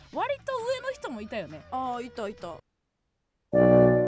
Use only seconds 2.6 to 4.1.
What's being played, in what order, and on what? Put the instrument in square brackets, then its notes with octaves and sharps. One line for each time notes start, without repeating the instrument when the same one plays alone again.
[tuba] B1 [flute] D5